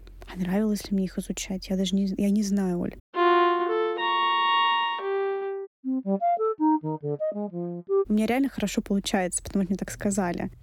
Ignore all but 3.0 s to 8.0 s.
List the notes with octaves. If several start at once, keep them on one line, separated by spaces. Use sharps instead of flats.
F4 F#4
A4
A#5 C#6
G4
C4
G3
F5
A4
D#4
D#3
D3
D#5
G#3
F3
G4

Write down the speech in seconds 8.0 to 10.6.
У меня реально хорошо получается, потому что мне так сказали.